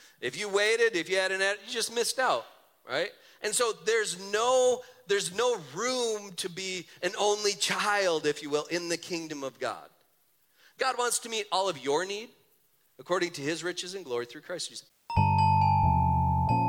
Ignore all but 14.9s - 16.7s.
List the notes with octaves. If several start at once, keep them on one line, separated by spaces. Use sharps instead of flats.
A#5
G2 D3 G3 A5
A5
G#5
E2 C3 F3
A#2 F3 A#3 C#4 A5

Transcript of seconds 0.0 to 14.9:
If you waited, if you had an, ad, you just missed out, right? And so there's no there's no room to be an only child, if you will, in the kingdom of God. God wants to meet all of your need according to his riches and glory through Christ Jesus.